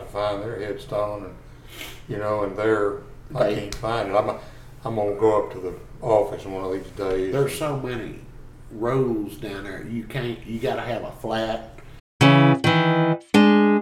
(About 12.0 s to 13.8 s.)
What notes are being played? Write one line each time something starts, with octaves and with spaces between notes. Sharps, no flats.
C#3 E3
D#3 E3
G#3 D4